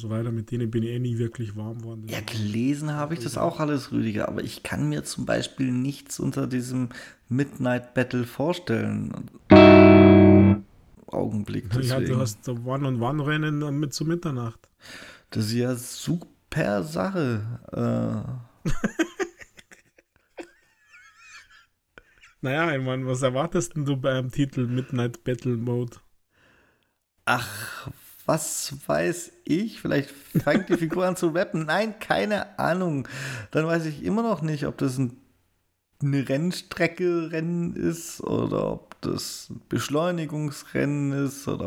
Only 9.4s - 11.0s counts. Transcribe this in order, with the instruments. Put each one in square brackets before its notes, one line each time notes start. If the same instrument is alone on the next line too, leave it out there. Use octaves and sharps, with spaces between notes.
[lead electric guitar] G2 E4 [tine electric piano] D#4 F#4 D#5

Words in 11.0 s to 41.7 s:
Augenblick. Deswegen. Ja, du hast One-on-One-Rennen mit zu Mitternacht. Das ist ja super Sache. Äh. Naja, ich meine, was erwartest denn du beim Titel Midnight Battle Mode? Ach, was weiß ich? Vielleicht fängt die Figur an zu rappen. Nein, keine Ahnung. Dann weiß ich immer noch nicht, ob das ein eine Rennstrecke Rennen ist oder ob das ein Beschleunigungsrennen ist oder